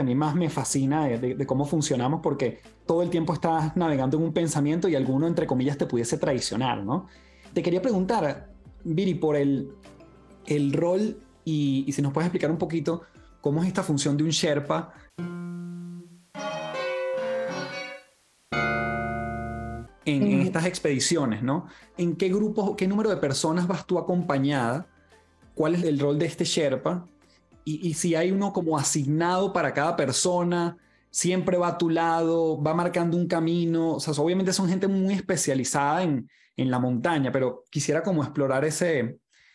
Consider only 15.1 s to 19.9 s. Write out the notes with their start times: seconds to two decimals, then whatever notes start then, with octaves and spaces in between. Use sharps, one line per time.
15.18 F3
16.35 G3 C#4 D#5
16.50 D#2 D#5
16.74 F#4 B4 C5
17.14 C3 A3
17.47 F2 C#3 F#4
17.69 B3 C#5
18.52 D2 A#2 F5 D#6 F#6 C#7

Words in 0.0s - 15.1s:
a mí más me fascina de, cómo funcionamos, porque todo el tiempo estás navegando en un pensamiento y alguno, entre comillas, te pudiese traicionar, ¿no? Te quería preguntar, Viri, por el, el rol y, y si nos puedes explicar un poquito cómo es esta función de un Sherpa